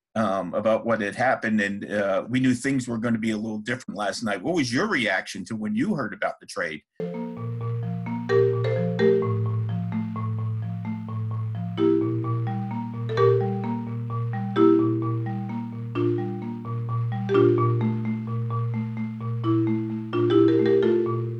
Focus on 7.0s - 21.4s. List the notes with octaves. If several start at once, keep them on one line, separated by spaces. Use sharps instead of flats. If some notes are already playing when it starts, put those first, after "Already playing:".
Already playing: F3 A4 C5
A#3
A#2
A#2
F3
A#3
A#2 G4 A#4
A#2
A4 C5
F3
A3 G4 A#4
A2
A2
F3
A3
A2
A2
F3
A3
A2
A2
F3
A#3 E4 G4
A#2
A#2
G3
A#3
A#2
A4
A#2 G4 A#4
G3
A#3
A#2
A#2
G3
A#3 E4 G4
A#2
A#2
G3
A#3
A#2
A#2 D4 F4
G3
A#3
A#2
A#2
G3
G4
A#2 D4 F4
A#2
A3
A3
A#2
A#2
A3
A3
A#2
A#2 E4
A3
A3
A#2 D4 F4
E4 G4
A#2
G4 A#4
A3
G4 A#4
A3 F4 A4
A#2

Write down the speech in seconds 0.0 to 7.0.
Um, about what had happened, and uh, we knew things were going to be a little different last night. What was your reaction to when you heard about the trade?